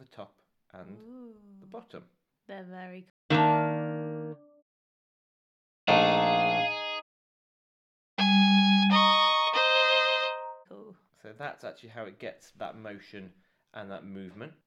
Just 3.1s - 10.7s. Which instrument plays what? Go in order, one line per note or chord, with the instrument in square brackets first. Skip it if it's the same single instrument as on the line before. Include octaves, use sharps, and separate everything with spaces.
[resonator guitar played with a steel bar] D#3 A#3 [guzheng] D4 E5 F5
[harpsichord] A#1 A3 [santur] D#4 [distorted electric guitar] G#4 [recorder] F5
[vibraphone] G3 [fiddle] G#5
[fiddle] D#5 C#6 [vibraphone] A#5
[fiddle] C5 D#5